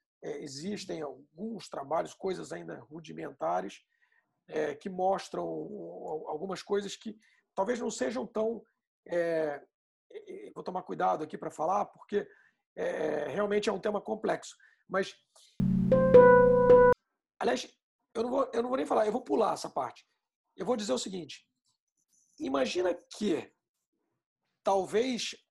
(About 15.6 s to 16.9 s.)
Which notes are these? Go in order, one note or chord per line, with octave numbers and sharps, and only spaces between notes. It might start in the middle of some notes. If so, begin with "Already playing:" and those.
Already playing: C3 F#3 A3
C5
B4
B4